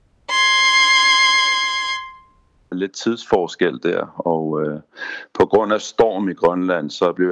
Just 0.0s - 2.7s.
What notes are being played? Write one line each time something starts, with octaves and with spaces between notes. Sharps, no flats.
C6 G#6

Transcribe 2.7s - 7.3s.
lidt tidsforskel der, og øh, på grund af storm i Grønland, så blev